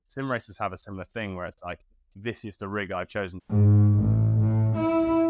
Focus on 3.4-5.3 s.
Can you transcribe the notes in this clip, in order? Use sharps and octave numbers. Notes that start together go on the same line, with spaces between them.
G#2
A1
A2
E4